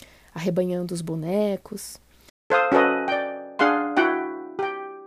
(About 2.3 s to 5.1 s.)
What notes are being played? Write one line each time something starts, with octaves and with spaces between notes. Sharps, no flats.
A4 C5 F5 D#6
C#4 F#4 A4 B4 D#5
D5 G5
D4 G#4 F5 F#5 C6
E4 F#4 F#5 G5
G4 G5